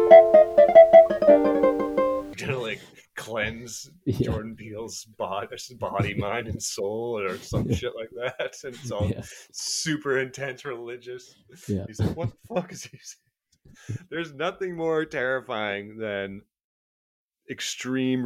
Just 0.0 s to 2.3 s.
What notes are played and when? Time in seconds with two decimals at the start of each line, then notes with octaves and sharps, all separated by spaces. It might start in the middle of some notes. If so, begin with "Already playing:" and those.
Already playing: F4 A4
0.11 E5 F#5
0.34 D#5 F5
0.58 D5 E5
0.68 F5
0.75 E5 F#5
0.93 E5 F#5
1.10 C#5 D#5
1.22 D#5
1.27 D4 G4 A#4 D5 E5
1.44 C5 D5
1.55 C#5
1.63 C5
1.79 C5
1.97 C5